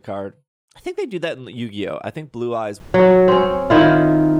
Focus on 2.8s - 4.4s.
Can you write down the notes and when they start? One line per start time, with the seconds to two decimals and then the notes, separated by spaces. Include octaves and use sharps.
2.94 F#3
3.28 C4 C#4
3.70 D#3 E4 F4